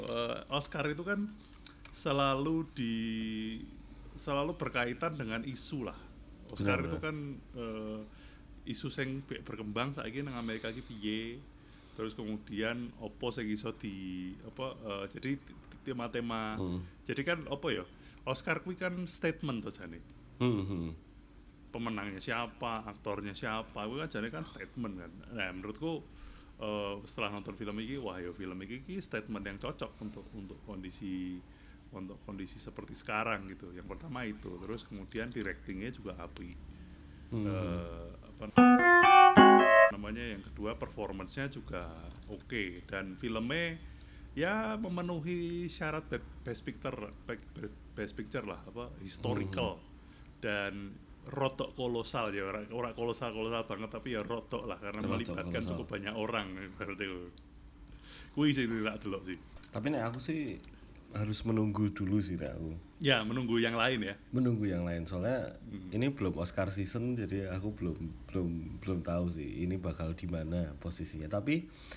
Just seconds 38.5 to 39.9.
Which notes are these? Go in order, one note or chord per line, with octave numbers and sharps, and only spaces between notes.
B3
F4
F#4 G5 D6
G#3 C4 F#4
C#5 D#5 E5 C6